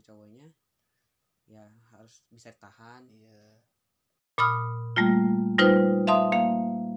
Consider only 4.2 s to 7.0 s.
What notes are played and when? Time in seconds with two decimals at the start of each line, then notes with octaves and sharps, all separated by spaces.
4.38 A#2 B5 D#6 F6
4.96 G3 A3 A#3 F4
5.59 G3 D#4 F4 B4 C5 D#6
6.07 E5 F5 A5 C6 D#6
6.32 A#3 F5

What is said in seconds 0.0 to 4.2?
cowoknya ya harus bisa tahan Iya.